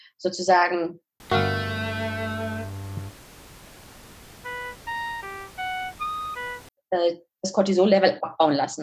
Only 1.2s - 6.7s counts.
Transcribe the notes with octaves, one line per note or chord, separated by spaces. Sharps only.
G1 G2 A3 F#4 A#4 F5 F6
B4
A#5
G4
F#5
D#6
B4